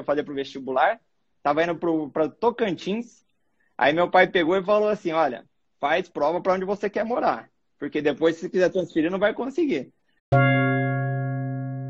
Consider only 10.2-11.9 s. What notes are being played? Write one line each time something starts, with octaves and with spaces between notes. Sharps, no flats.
C3 C#5 F5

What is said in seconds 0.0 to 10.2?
fazer para o vestibular. Tava indo para Tocantins. Aí meu pai pegou e falou assim: Olha, faz prova para onde você quer morar. Porque depois, se quiser transferir, não vai conseguir.